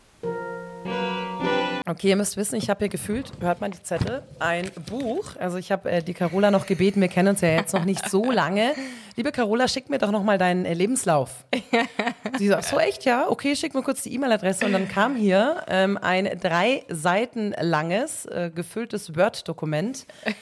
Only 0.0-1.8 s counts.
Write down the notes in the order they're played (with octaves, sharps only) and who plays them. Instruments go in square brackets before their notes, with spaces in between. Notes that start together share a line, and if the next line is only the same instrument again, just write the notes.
[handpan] F3 A#4
[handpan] F#3 [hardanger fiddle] A#3 B4
[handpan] F3 C4 G4 [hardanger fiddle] D4 B4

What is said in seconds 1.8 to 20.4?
Okay, ihr müsst wissen, ich habe hier gefühlt, hört man die Zettel, ein Buch. Also ich habe äh, die Carola noch gebeten, wir kennen uns ja jetzt noch nicht so lange. Liebe Carola, schick mir doch noch mal deinen äh, Lebenslauf. Sie sagt, so echt, ja? Okay, schick mir kurz die E-Mail-Adresse. Und dann kam hier ähm, ein drei Seiten langes, äh, gefülltes Word-Dokument